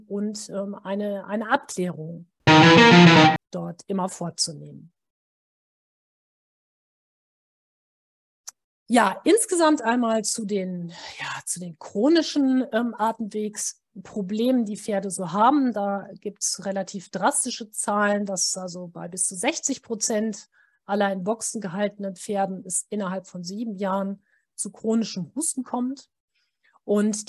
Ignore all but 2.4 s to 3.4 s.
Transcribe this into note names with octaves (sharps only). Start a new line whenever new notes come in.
D#3
E3
A#3
F3
E3
D#3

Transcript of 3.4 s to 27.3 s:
dort immer vorzunehmen. Ja, insgesamt einmal zu den, ja, zu den chronischen ähm, Atemwegsproblemen, die Pferde so haben. Da gibt es relativ drastische Zahlen, dass also bei bis zu 60 Prozent aller in Boxen gehaltenen Pferden es innerhalb von sieben Jahren zu chronischem Husten kommt. Und